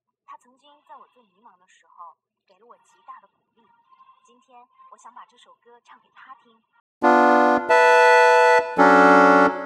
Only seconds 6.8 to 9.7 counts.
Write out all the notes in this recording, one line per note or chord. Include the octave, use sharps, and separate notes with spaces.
B3 D4 F4
B4 E5 A5
F#3 C#4 D4 A4